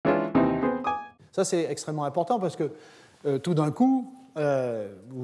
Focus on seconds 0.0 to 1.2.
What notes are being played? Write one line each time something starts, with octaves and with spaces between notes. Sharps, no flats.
E3 G#3 C#4 D4 E4 F4
D#2 C3 E3 C4 D#4
B3 C4 G#4 C5
G#5 D6 D#6